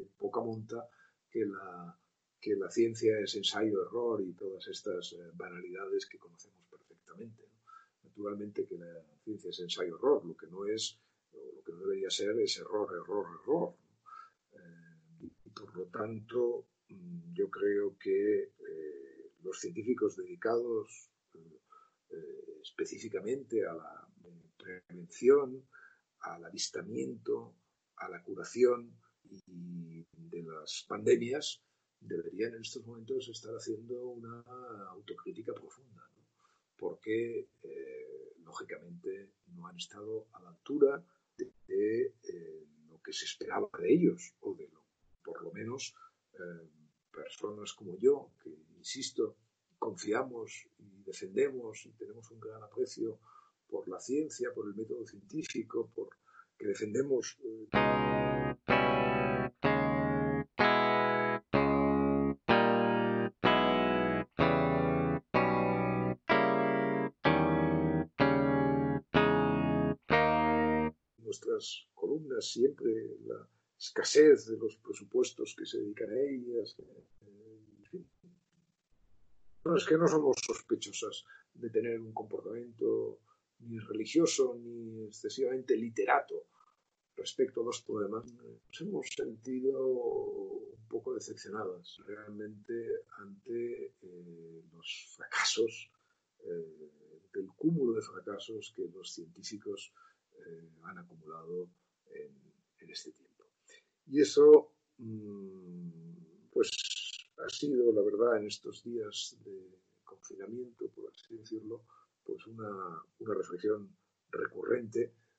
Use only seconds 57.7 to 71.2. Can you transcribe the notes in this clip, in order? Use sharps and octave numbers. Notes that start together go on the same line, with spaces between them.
C#2 B2 G#3 D#4
C#2 B2 G3 C#4 E4
D#2 C#3 G#3
B2 G#3 B3 E4
C#2 C#3 G#3
A#2 G3 A#3 D#4
B1 B2 G#3 B3 E4
E2 C#3 E3 G3
B1 B2 G3 C#4
C#3 G3 A#3 E4
E2 D#3 G3 C#4
D#2 C#3 G3 C#4
E2 C#3 G#3 D#4
D#2 D#3 A#3 D#4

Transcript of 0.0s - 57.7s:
poca monta que la, que la ciencia es ensayo-error y todas estas eh, banalidades que conocemos perfectamente. Naturalmente que la ciencia es ensayo-error, lo que no es, lo que no debería ser es error, error, error. Eh, por lo tanto, mm, yo creo que los científicos dedicados específicamente a la prevención, al avistamiento, a la curación y de las pandemias, deberían en estos momentos estar haciendo una autocrítica profunda, porque eh, lógicamente no han estado a la altura de, eh, lo que se esperaba de ellos, o de lo, por lo menos eh, personas como yo, que insisto, confiamos y defendemos y tenemos un gran aprecio por la ciencia, por el método científico, por que defendemos eh,